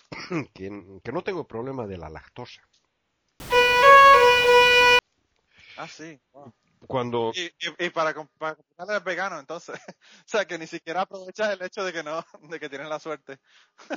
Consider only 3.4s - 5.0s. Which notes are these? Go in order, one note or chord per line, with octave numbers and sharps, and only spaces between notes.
B4
C#5
B4
B4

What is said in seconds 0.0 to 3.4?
que, que no tengo problema de la lactosa.